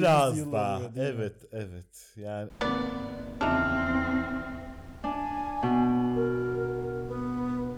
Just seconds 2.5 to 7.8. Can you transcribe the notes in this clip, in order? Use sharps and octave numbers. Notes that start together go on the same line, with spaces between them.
G#1 A#3 B3 B4 D5
E2 C#3 F3 C4 D4 D#4 E5 F6
D4 G#5
B2
A#4
B3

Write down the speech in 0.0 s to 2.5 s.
Biraz yıl daha. oluyor değil mi? Evet, evet. Yani